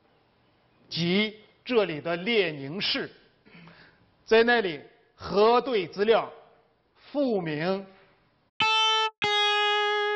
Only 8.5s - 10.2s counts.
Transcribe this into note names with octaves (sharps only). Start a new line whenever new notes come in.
A4
G#4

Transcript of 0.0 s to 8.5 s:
及这里的列宁市，在那里核对资料，复名、